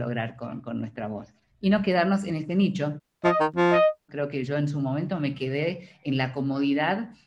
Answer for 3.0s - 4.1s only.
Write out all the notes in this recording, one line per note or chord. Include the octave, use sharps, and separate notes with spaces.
F3 D#5
D#3
F3
D#5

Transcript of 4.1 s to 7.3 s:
creo que yo en su momento me quedé en la comodidad